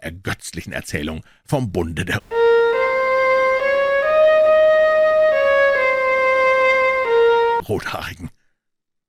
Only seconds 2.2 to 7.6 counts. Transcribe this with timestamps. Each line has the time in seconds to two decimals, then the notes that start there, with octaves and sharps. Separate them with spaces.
2.33 A#4
2.76 C5
3.62 C#5
4.05 D#5
4.49 D#5
5.35 C#5
5.78 C5
7.08 A#4